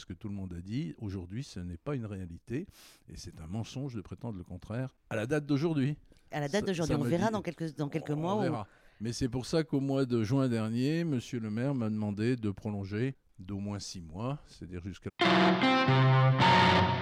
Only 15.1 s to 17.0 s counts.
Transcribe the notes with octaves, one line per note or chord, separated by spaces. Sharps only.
F#3 E4 F4
C4
C3
F#2 B2 F3 F#3 A5 A#5